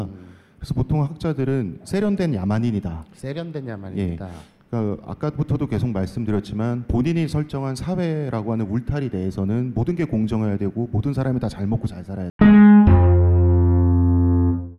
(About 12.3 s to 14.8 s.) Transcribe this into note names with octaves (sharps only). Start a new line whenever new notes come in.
G#3
F2